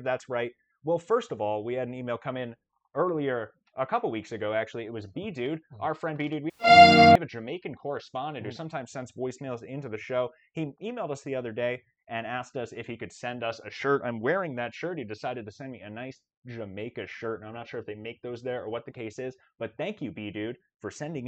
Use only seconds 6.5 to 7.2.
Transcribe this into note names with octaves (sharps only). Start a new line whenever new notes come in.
F#2 D#3 A#3 F5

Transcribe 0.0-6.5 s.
That's right. Well, first of all, we had an email come in earlier a couple weeks ago actually it was b dude our friend b dude we